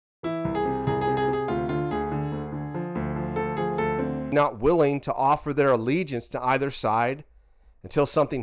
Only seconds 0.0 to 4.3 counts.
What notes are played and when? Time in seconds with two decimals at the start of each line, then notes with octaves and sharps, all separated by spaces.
0.23 E3 E4
0.45 C2
0.55 G#4
0.65 C3
0.87 C2 G#4
1.01 G#4
1.07 C3
1.17 G#4
1.28 C3
1.33 G#4
1.48 D2 F4
1.69 D3 F4
1.91 D2 G#4
2.12 D3
2.32 D2
2.52 D3
2.74 F3
2.95 D2
3.16 F3
3.36 D2 A4
3.57 F3 G#4
3.78 D2 A4
3.99 D3 C4